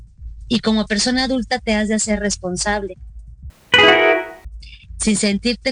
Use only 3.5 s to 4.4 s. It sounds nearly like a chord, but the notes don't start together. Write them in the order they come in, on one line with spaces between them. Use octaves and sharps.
B4 G#4 E4 F#4 A#4